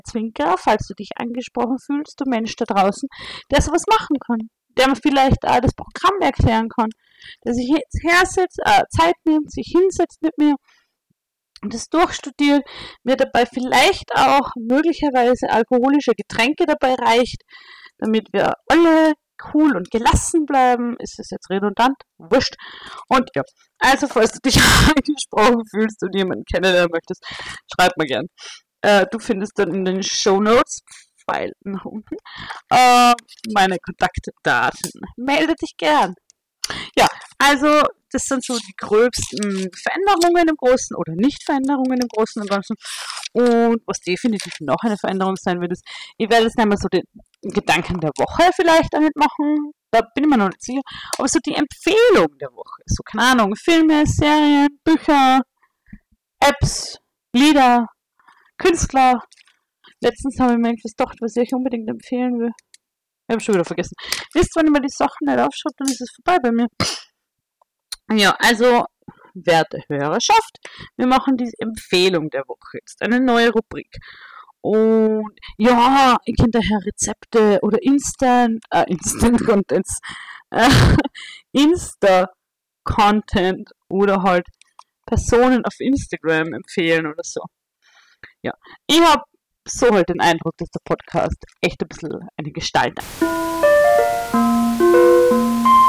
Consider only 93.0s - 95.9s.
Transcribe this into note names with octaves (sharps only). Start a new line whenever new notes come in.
E4
D5
F5
A#4
A#3
F4
B4
A#3
C6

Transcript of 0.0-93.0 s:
zwinker, falls du dich angesprochen fühlst, du Mensch da draußen, der sowas machen kann der mir vielleicht auch das Programm erklären kann, der sich jetzt hersetzt, äh, Zeit nimmt, sich hinsetzt mit mir und das durchstudiert, mir dabei vielleicht auch möglicherweise alkoholische Getränke dabei reicht, damit wir alle cool und gelassen bleiben. Ist es jetzt redundant? Wurscht. Und ja, also falls du dich angesprochen fühlst und jemanden kennenlernen möchtest, schreib mir gern. Äh, du findest dann in den Show Notes Pfeil nach unten äh, meine Kontaktdaten. Melde dich gern. Ja, also das sind so die gröbsten Veränderungen im Großen oder Nicht-Veränderungen im Großen und Ganzen. Und was definitiv noch eine Veränderung sein wird, ist, ich werde jetzt mehr so den Gedanken der Woche vielleicht damit machen. Da bin ich mir noch nicht sicher. Aber so die Empfehlung der Woche. So, keine Ahnung, Filme, Serien, Bücher, Apps, Lieder, Künstler. Letztens habe ich mir irgendwas gedacht, was ich euch unbedingt empfehlen will. Ich habe schon wieder vergessen. Wisst, wenn ihr mir die Sachen nicht aufschreibt, dann ist es vorbei bei mir. Ja, also, werte Hörerschaft, wir machen die Empfehlung der Woche jetzt. Eine neue Rubrik. Und ja, ich kenne daher Rezepte oder Instant, äh, Instant Contents, äh, Insta-Content oder halt Personen auf Instagram empfehlen oder so. Ja, ich habe so halt den Eindruck, dass der Podcast echt ein bisschen eine Gestalt